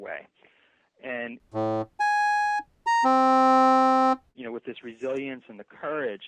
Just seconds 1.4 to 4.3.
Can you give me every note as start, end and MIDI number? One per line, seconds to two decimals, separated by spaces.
1.54 1.82 45
2.00 2.59 80
2.87 3.04 82
3.04 4.13 60